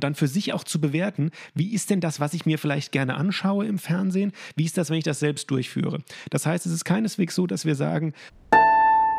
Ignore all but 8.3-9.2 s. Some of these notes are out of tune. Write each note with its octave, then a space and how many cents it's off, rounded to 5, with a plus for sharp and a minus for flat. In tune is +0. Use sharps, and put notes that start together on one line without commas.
A5 +5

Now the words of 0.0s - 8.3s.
dann für sich auch zu bewerten, wie ist denn das, was ich mir vielleicht gerne anschaue im Fernsehen, wie ist das, wenn ich das selbst durchführe. Das heißt, es ist keineswegs so, dass wir sagen,